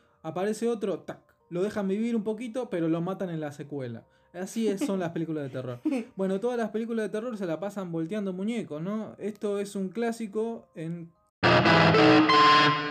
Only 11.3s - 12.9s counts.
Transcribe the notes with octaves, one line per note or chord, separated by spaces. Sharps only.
B1 F2
G#2 E3
D#4 A4
D3 C6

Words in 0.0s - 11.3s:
Aparece otro, tac, lo dejan vivir un poquito, pero lo matan en la secuela. Así es- son las películas de terror. Bueno, todas las películas de terror se la pasan volteando muñecos, ¿no? Esto es un clásico en